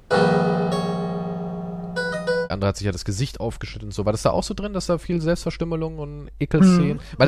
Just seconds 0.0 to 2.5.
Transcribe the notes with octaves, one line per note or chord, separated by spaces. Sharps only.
A#1 G#2 D#3 G3 B4
C#5
B4
D#5
B4